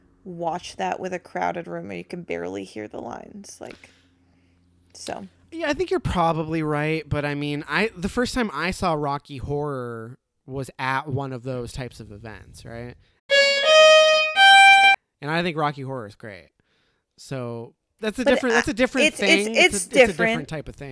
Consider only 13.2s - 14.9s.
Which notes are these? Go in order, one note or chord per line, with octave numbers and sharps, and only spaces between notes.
C#5
D#5
G5